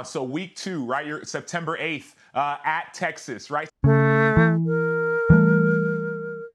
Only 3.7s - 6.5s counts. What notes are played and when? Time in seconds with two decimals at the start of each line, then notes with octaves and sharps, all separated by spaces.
3.84 C#3 A3
4.37 E3
4.66 A#4
5.30 E3 G3 A3